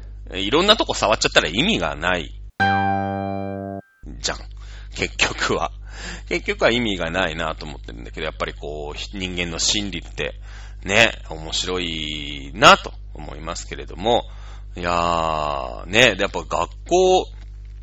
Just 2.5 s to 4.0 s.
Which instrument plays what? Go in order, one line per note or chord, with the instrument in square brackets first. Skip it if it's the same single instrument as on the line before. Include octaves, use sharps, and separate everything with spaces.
[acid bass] G2 [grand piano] G5 G6